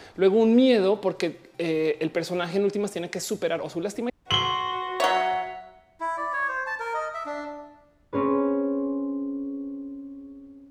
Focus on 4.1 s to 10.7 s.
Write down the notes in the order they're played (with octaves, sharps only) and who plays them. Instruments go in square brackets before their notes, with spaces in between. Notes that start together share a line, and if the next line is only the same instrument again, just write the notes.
[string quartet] F#4 [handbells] C6 [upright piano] F#7 G7
[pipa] F#3 C#5 [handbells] E5 F#5
[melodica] E4
D5
C#5
C5
A5
A#4
D#5
E5
D4
[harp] C4 C#4 G#4 B4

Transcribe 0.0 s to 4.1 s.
luego un miedo porque eh, el personaje en últimas tiene que superar o su lástima